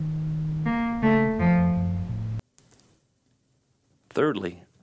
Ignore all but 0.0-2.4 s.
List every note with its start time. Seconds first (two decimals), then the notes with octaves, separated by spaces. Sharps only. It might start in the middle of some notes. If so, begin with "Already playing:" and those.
Already playing: D#3
0.66 A#3
1.02 C#3 A3
1.39 F2 F3
1.58 F2
1.77 F#2
2.09 A#2
2.13 A2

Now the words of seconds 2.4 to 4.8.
Thirdly,